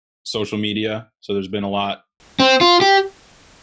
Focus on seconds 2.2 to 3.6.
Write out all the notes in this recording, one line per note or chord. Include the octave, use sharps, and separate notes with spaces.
C4
F4
G4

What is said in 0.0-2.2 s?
social media? So, there's been a lot,